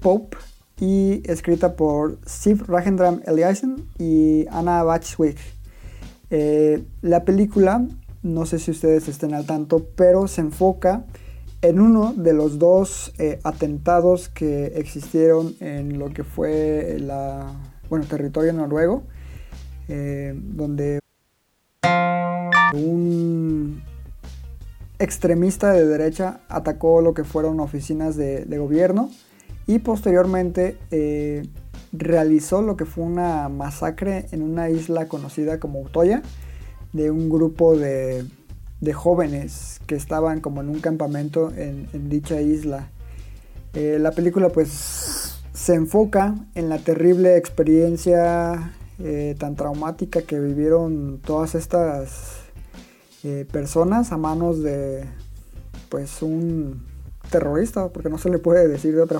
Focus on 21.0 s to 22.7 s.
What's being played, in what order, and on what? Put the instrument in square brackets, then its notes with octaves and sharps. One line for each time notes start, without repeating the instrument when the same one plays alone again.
[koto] F3
[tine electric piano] A#5 D6 A6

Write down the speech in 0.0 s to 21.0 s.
Pope y escrita por Siv Ragendram Eliassen y Anna Bachwick. Eh, la película, no sé si ustedes estén al tanto, pero se enfoca en uno de los dos eh, atentados que existieron en lo que fue la, bueno, territorio noruego, eh, donde